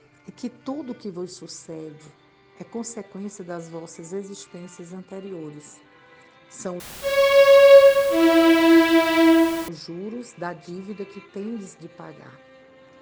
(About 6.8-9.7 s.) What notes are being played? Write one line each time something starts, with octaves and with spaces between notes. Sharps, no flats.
C#5
E4